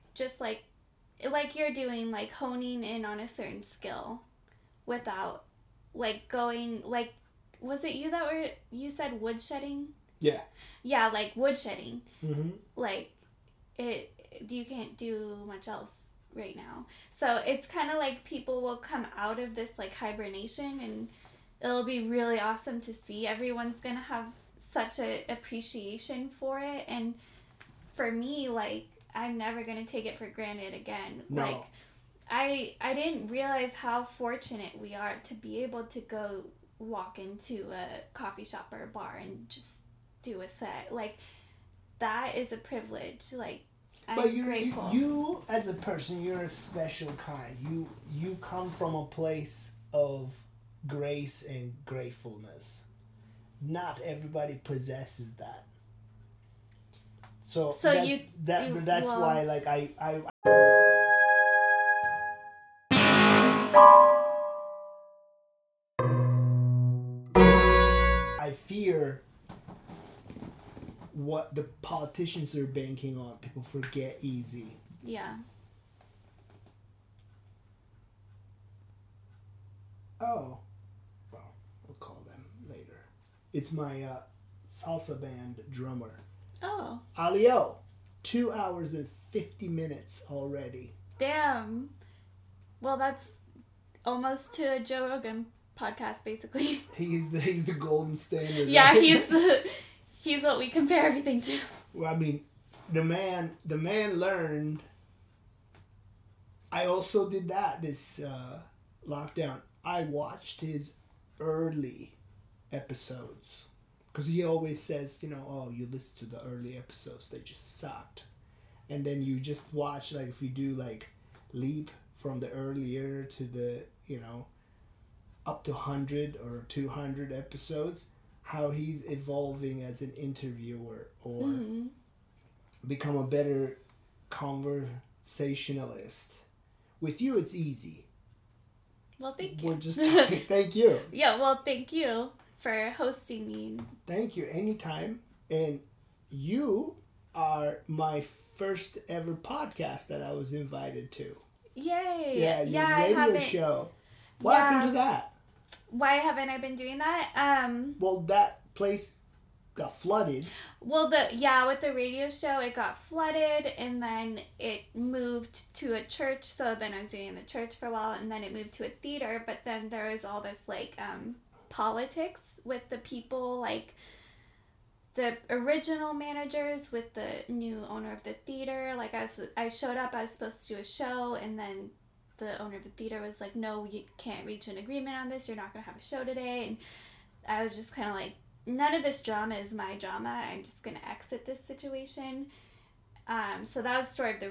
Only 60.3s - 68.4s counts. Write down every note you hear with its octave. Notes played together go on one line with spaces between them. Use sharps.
G#4 C5 D#5 G#5
G#3 C4
D5 F5 G#5 B5 C6 D6
B2 C5
A#1 F#3 A#4 B4 C#5